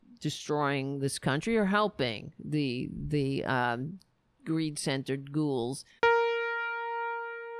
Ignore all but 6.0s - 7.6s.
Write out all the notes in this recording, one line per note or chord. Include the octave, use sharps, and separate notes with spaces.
A#4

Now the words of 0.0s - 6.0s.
destroying this country or helping the the um, greed centered ghouls